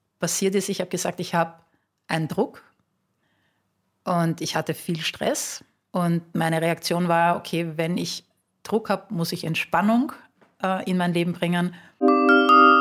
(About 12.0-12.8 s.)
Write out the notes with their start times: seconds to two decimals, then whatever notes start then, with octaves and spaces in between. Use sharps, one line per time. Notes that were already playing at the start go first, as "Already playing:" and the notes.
Already playing: C4 D#4 G4 D5 F5
12.08 D6
12.29 F6
12.49 D#6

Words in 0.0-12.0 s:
passiert ist, ich habe gesagt, ich habe einen Druck und ich hatte viel Stress. Und meine Reaktion war, okay, wenn ich Druck habe, muss ich Entspannung äh, in mein Leben bringen